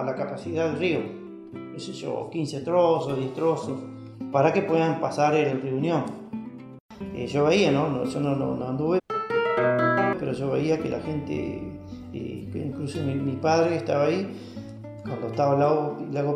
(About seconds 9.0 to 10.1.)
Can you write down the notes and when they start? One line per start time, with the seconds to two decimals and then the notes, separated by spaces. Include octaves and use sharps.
9.10 A4
9.30 A#4
9.45 E5
9.57 B2
9.79 E4
9.97 G3